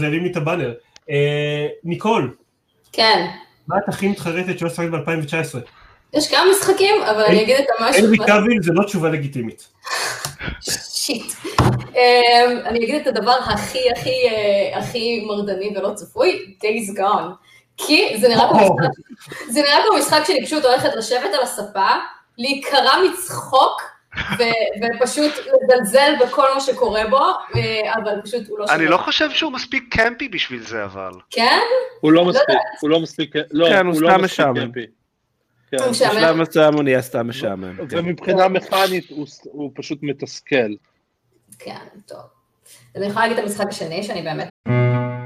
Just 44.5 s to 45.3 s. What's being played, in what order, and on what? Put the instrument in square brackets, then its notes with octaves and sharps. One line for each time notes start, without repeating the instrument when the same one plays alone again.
[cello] B2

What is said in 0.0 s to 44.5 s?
זה העלים לי את הבאנר. אה, ניקול, כן. מה את הכי מתחרטת שלא שחקת ב-2019? יש כמה משחקים, אבל אני אגיד את המשהו. הנרי קאוויל זה לא תשובה לגיטימית. shit. אמ, אני אגיד את הדבר הכי הכי אה, הכי מרדני ולא צפוי, Days Gone. כי זה נראה כמו משחק, זה נראה כמו משחק שאני פשוט הולכת לשבת על הספה, להיקרע מצחוק, ו- ופשוט לזלזל בכל מה שקורה בו, אה, אבל פשוט הוא לא אני שווה. לא חושב שהוא מספיק קמפי בשביל זה אבל. כן? הוא לא מספיק, הוא לא מספיק, לא, כן, הוא לא סתם מספיק משעמם. קמפי. כן. הוא משעמם. בשלב מסוים הוא נהיה סתם משעמם. כן. ומבחינה מכנית הוא- הוא פשוט מתסכל. כן, טוב. אז אני יכולה להגיד את המשחק השני, שאני באמת